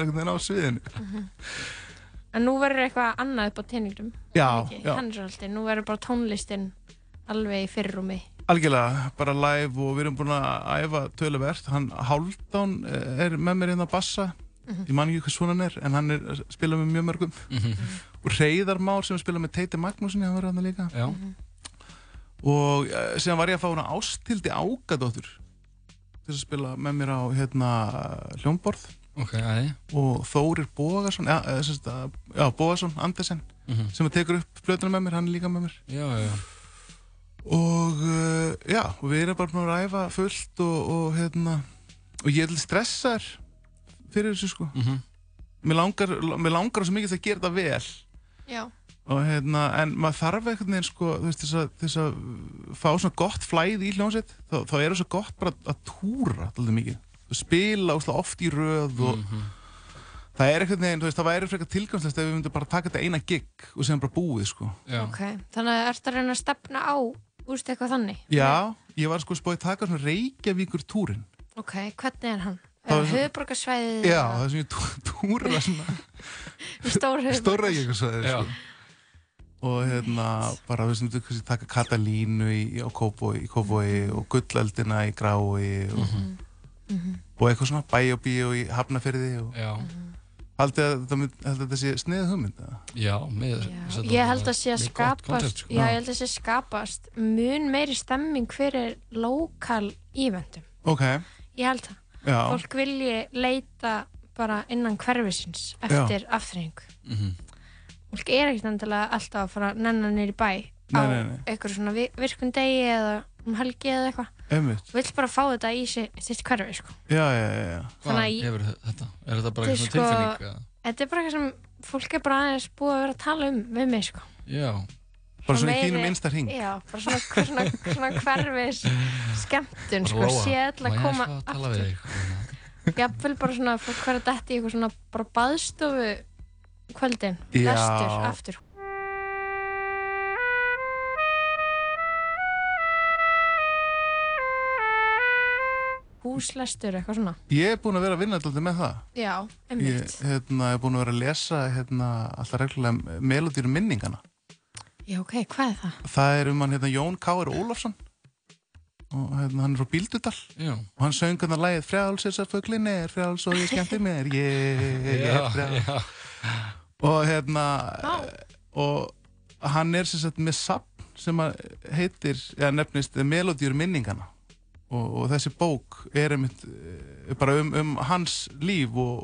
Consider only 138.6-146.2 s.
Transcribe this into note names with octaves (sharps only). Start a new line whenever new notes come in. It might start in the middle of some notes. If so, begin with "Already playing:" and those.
G4
B4
C5
D#5
D#5
E5
F#5
E5
E5
D#5
C5
A4
B4
C5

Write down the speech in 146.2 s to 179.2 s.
húslestur eitthvað svona. Ég er búinn að vera að vinna alltaf með það. Já, Ég einmitt. hérna, er búinn að vera að lesa hérna, alltaf reglulega melodýrum minningana. Já, ok, hvað er það? Það er um hann hérna, Jón K.R. Ólafsson og hérna, hann er frá Bíldudal Já, og hann söng hann að lægið frjáls þess að föglin er frjáls og ég skemmti mér ég já, er frjáls já, og hérna Já. og hann er sem sagt með sapn sem að heitir, eða nefnist Melodýr minningana og, og þessi bók er einmitt eh, bara um, um hans líf og,